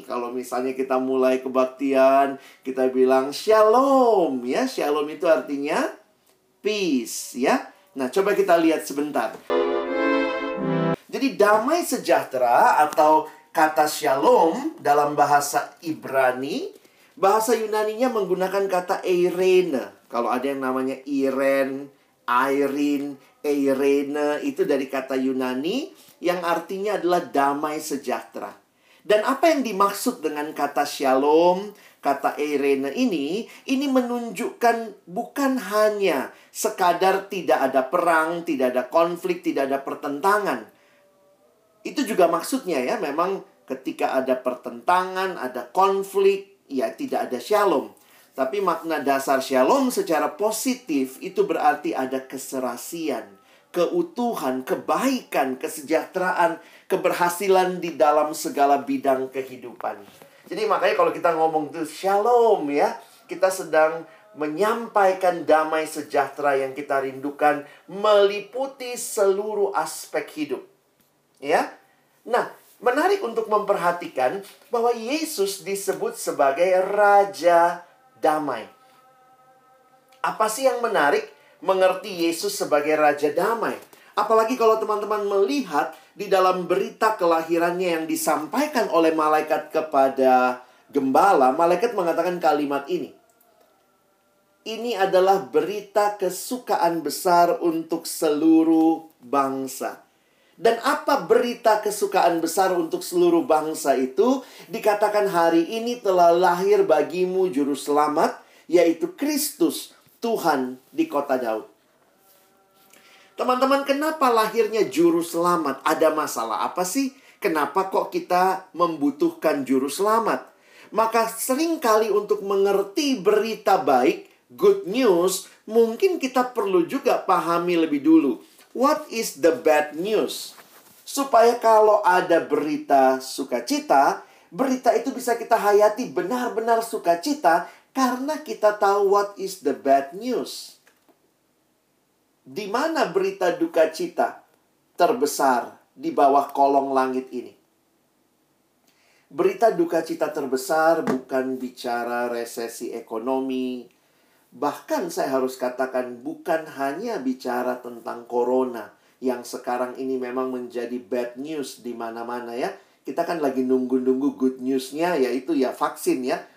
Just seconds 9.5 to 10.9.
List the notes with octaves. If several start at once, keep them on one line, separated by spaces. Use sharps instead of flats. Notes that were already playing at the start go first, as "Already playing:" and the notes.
Already playing: C4 F4 G#4 B4 D5
C#4 E4 A4 C5
E3 G3 C4 E4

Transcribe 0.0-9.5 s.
Kalau misalnya kita mulai kebaktian, kita bilang shalom, ya. Shalom itu artinya peace, ya. Nah, coba kita lihat sebentar.